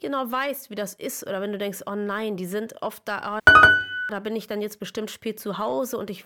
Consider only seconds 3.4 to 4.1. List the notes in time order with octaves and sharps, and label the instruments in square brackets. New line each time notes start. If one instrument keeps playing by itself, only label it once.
[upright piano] F#6
D#6
F#6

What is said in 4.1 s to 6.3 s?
da bin ich dann jetzt bestimmt spät zu Hause und ich